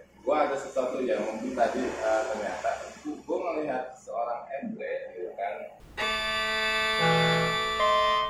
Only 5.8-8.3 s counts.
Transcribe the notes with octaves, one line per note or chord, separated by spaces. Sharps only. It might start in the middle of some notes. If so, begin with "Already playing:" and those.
A3 D6
G2 B2 E3
D#5 C6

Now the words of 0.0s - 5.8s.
gue ada sesuatu yang mungkin tadi eh, ternyata gue melihat seorang Emre gitu kan